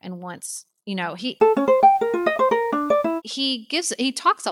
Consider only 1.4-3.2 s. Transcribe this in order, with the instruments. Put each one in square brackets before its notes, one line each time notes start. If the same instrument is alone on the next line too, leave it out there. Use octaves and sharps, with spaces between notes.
[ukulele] A4
C#4
C5
G5
A#4
F4
D#5
C5
A#4
D4
D5
E4